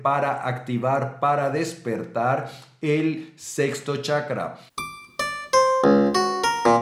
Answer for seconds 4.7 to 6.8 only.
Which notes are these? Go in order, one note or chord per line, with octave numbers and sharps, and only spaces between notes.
D6
D5
C5
C#2
F#4
A#4
A#2